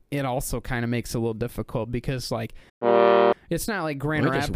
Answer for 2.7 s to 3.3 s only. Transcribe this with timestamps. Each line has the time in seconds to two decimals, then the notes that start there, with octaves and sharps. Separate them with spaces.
2.82 A#2 G3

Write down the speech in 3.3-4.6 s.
it's not like Grand Rapids.